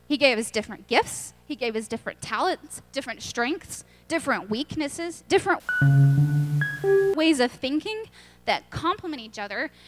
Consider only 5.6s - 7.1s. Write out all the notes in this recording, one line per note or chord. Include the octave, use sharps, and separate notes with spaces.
F#6
C#3
D3
G#6
G4